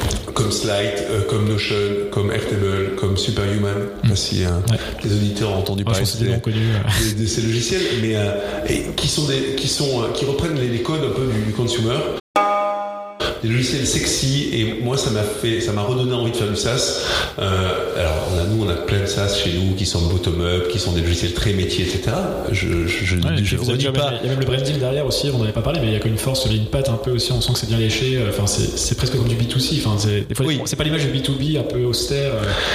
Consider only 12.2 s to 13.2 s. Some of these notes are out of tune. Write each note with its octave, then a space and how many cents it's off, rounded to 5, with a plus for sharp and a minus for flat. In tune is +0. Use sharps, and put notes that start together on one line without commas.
G#3 -30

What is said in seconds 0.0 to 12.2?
comme Slide, euh, comme Notion, comme Airtable, comme Superhuman. Mmh. Si euh, ouais. les auditeurs ont entendu ah, parler de, ces logiciels, mais euh, qui sont qui sont euh, qui reprennent les, codes un peu du, consumer,